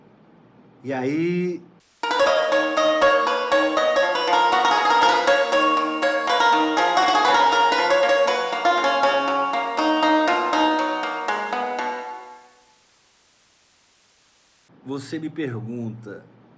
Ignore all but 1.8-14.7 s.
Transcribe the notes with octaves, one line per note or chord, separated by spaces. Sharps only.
A#4
B4
C#5
A#3 D#5
D#3 C#5
D#3 D#5
A#3 C#5
A#3 B4
D#3 C#5
B3 D#5
C#5
F3
B4
F3
A#4
B3 F#4
A#4
G#4
B3
G#4
A#4
F3 A#4
B4
A#3 C#5
D#3 C#5
D#3
A#3 C#5
A#3 B4
A#4
D#3
F3 G#4
F#4
A#3
F#4
G#4
C#3 B4
A#4
C#3 A#4
B4
F3
C#5
A#3
C#5
F#3 B4
A#3
F4
C#3
C#4
C#3 C#4
F#3
A#3
F#3 D#4
A#3 D#4
B2 F4
B2 D#4
F#3
A#3
G#3
B3
B2